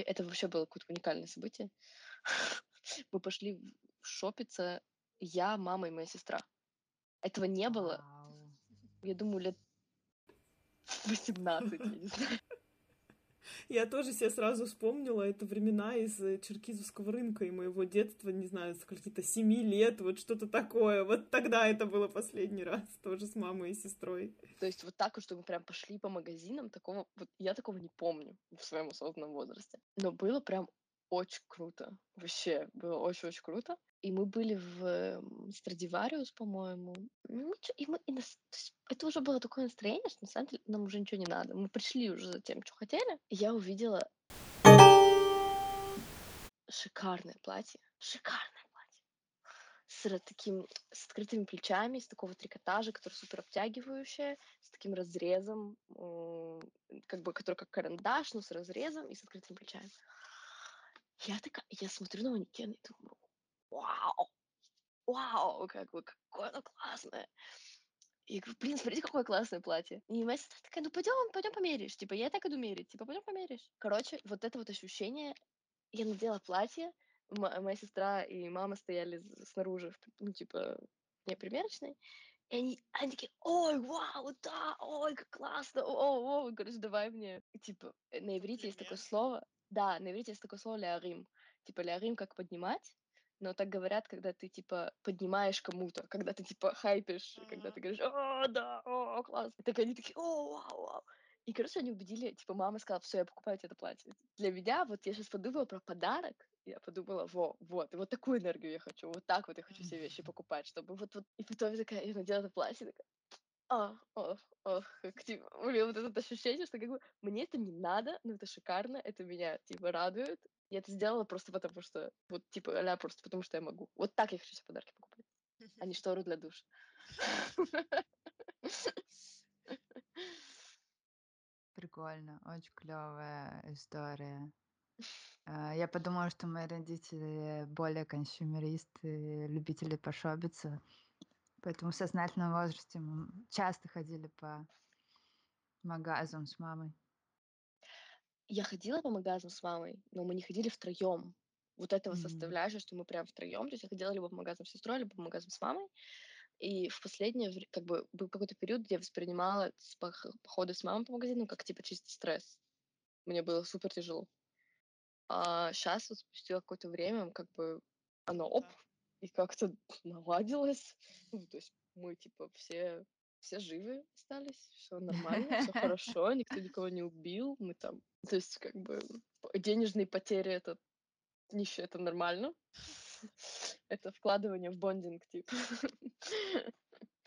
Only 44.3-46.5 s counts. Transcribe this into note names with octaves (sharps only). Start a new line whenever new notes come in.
C2 D#4 G#4 D#5 D6
G4 A4 D5 A#5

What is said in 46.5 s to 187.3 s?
шикарное платье. Шикарное платье. С таким, с открытыми плечами, из такого трикотажа, которое супер обтягивающее, с таким разрезом, как бы, который как карандаш, но с разрезом и с открытыми плечами. Я такая, я смотрю на манекен и думаю, вау, вау, как бы, какое оно классное. И говорю, блин, смотрите, какое классное платье. И моя сестра такая, ну пойдем, пойдем померишь. Типа, я и так иду мерить. Типа, пойдем померишь. Короче, вот это вот ощущение, я надела платье, м- моя сестра и мама стояли снаружи, ну, типа, не примерочной. И они, они такие, ой, вау, да, ой, как классно, о, о, короче, давай мне. И, Типа, на иврите есть такое слово, да, на иврите есть такое слово ляарим. Типа, ляарим как поднимать, но так говорят, когда ты, типа, поднимаешь кому-то, когда ты, типа, хайпишь, и когда ты говоришь, о, да, о, класс. И так они такие, о, вау, вау. И, короче, они убедили, типа, мама сказала, все, я покупаю тебе это платье. Для меня, вот я сейчас подумала про подарок, я подумала, во, вот, и вот такую энергию я хочу, вот так вот я хочу все вещи покупать, чтобы вот, вот, и потом я такая, я надела это платье, такая, а, ох, ох, как, типа, блин, вот это ощущение, что как бы мне это не надо, но это шикарно, это меня, типа, радует. Я это сделала просто потому, что, вот, типа, а просто потому, что я могу. Вот так я хочу себе подарки покупать, а не штору для душа. Прикольно, очень клевая история. А, Я подумала, что мои родители более консюмеристы, любители пошобиться. Поэтому в сознательном возрасте мы часто ходили по магазам с мамой. Я ходила по магазам с мамой, но мы не ходили втроем. Вот этого Мгм. составляющего, что мы прям втроем. То есть я ходила либо по магазам с сестрой, либо по магазам с мамой. И в последнее время, как бы, был какой-то период, где я воспринимала с- пох- походы с мамой по магазинам как, типа, чисто стресс. Мне было супер тяжело. А сейчас, вот спустя какое-то время, как бы, оно оп, Да. и как-то наладилось. Ну, то есть мы, типа, все, все живы остались, все нормально, все хорошо, никто никого не убил, мы там... То есть, как бы, денежные потери— это нищее, это нормально. Это вкладывание в бондинг, типа.